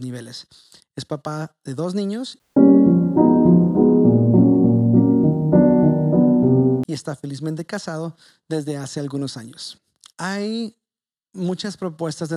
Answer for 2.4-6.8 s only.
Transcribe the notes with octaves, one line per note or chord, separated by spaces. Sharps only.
G3 A#3 C#4
F3
G#3 B3 D#4 F#4
F3
G#3 B3 D#4 F#4
A#2
F#3 A#3 C#4
A#2
F#3 A#3 C#4
D#3
F#3 B3 D4
D#3
F#3 B3 D4
C3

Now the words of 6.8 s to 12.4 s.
y está felizmente casado desde hace algunos años. Hay muchas propuestas de